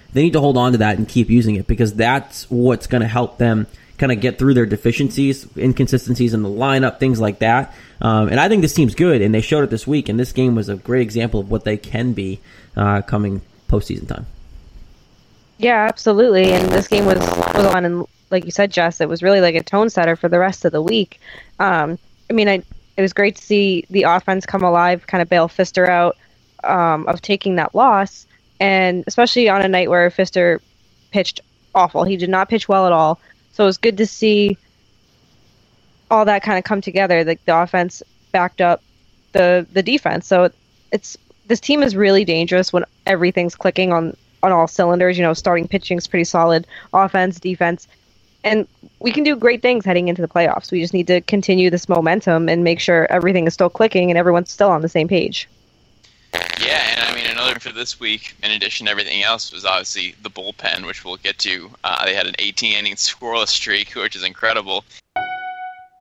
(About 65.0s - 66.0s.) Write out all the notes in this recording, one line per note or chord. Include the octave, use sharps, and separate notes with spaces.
F#5